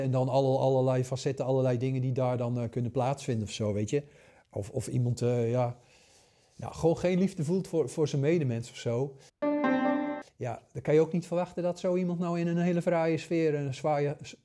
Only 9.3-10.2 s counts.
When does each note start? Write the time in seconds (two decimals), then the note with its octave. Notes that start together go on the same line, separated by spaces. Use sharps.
9.42 D4
9.64 C4
9.85 D4